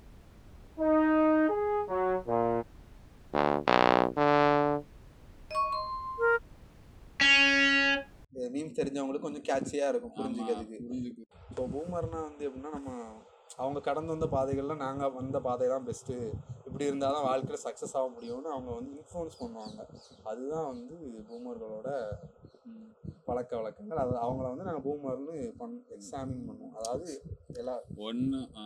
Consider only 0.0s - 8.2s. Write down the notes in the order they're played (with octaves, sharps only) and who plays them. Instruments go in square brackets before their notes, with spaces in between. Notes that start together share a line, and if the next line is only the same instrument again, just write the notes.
[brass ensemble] D#4
G#4
F#3
A#2
[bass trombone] D2
B1
D3
[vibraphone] D#5 C#6
C6
[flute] A#4
[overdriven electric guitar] C#4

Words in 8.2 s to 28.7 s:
மீம்ஸ் தெரிஞ்சவங்களுக்கு கொஞ்சம் கேட்சியா இருக்கும் புரிஞ்சுக்கிறதுக்கு. புரிஞ்சுக்கு. இப்போ பூமர்னா வந்து எப்படின்னா நம்ம அவங்க கடந்து வந்த பாதைகளில் நாங்கள் வந்த பாதை தான் பெஸ்ட்டு இப்படி இருந்தால் தான் வாழ்க்கையில் சக்ஸஸ் ஆக முடியும்னு அவங்க வந்து இன்ஃப்ளூயன்ஸ் பண்ணுவாங்க. அதுதான் வந்து பூமர்களோட பழக்க வழக்கங்கள். அது அவங்கள வந்து நாங்கள் பூமர்னு பண் எக்ஸாமின் பண்ணுவோம். அதாவது எல்லா ஒன்று